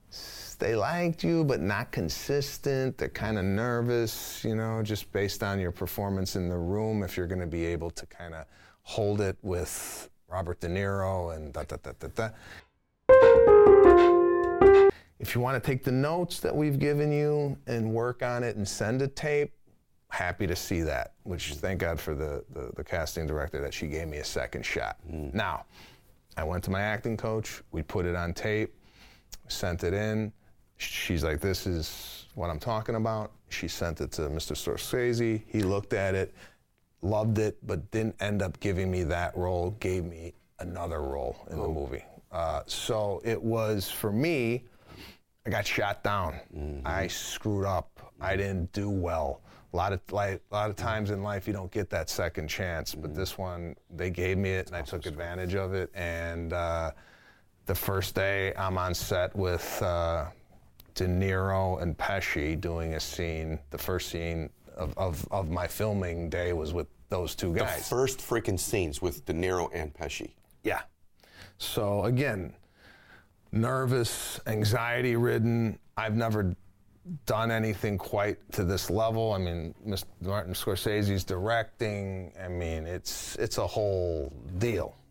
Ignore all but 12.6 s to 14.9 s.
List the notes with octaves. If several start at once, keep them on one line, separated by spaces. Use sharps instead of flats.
C5
A#4
A#4
G#4
G4
F4
G4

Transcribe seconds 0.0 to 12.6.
they liked you, but not consistent. They're kind of nervous, you know, just based on your performance in the room. If you're going to be able to kind of hold it with Robert De Niro and da da da da da.